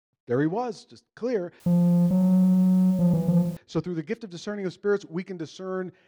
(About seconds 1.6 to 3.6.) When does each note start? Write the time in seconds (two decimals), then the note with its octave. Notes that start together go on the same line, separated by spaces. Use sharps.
1.66 F3
2.11 F#3
2.99 F3
3.13 E3
3.28 F3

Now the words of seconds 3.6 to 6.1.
So, through the gift of discerning of spirits, we can discern